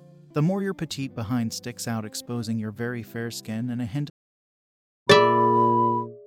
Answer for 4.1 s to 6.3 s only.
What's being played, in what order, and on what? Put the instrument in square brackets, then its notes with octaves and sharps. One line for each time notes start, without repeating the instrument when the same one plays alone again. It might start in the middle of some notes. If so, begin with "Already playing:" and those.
[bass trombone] A#2 [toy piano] G#4 [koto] D5 E5 [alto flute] B5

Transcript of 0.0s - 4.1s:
The more your petite behind sticks out, exposing your very fair skin and a hint